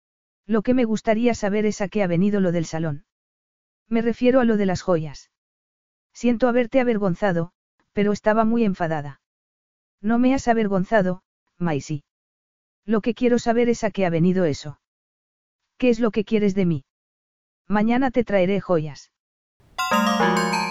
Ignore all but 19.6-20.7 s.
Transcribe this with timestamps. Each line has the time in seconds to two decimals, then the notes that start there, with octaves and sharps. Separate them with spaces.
19.78 F#5 C6 F6 E7
19.91 G3 A3 D#6 F7
20.06 F5 D6 D#6
20.20 F3 G#3 F4 F#4
20.37 C6 G6 C#7
20.53 A5 A#5 D7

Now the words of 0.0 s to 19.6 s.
Lo que me gustaría saber es a qué ha venido lo del salón. Me refiero a lo de las joyas. Siento haberte avergonzado, pero estaba muy enfadada. No me has avergonzado, Maisie. Lo que quiero saber es a qué ha venido eso. ¿Qué es lo que quieres de mí? Mañana te traeré joyas.